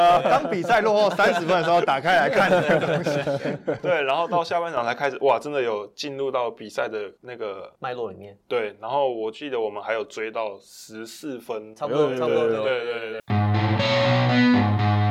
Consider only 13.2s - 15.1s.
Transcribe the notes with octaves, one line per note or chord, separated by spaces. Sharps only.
G#2
A3
B2 C#5
B2
B3
G#2
G#2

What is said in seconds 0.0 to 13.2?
当比赛落后三十分的时候打开来看这个东西，对，然后到下半场才开始，哇，真的有进入到比赛的那个脉络里面。对，然后我记得我们还有追到十四分，差不多差不多，对对对。